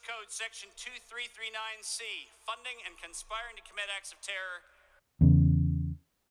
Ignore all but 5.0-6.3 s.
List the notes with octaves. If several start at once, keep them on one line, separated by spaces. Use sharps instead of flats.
E2 C#3